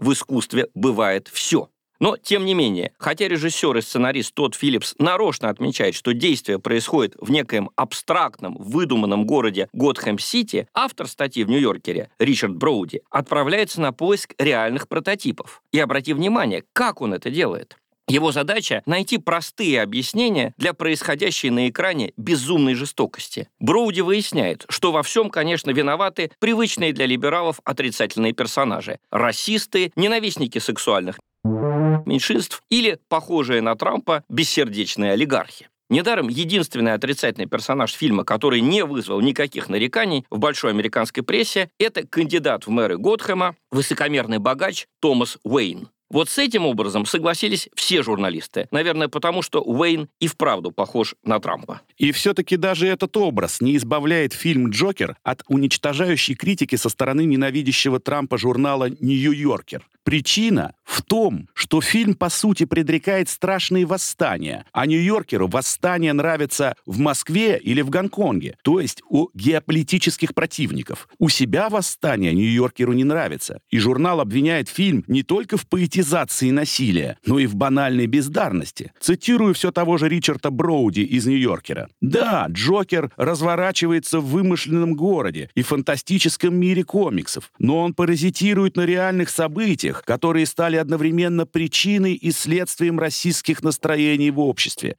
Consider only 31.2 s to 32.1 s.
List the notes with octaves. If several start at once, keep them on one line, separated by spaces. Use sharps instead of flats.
A2
D3
D#3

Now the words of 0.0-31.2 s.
В искусстве бывает все. Но, тем не менее, хотя режиссер и сценарист Тодд Филлипс нарочно отмечает, что действие происходит в некоем абстрактном, выдуманном городе Готхэм-Сити, автор статьи в Нью-Йоркере Ричард Броуди отправляется на поиск реальных прототипов. И обрати внимание, как он это делает. Его задача— найти простые объяснения для происходящей на экране безумной жестокости. Броуди выясняет, что во всем, конечно, виноваты привычные для либералов отрицательные персонажи— расисты, ненавистники сексуальных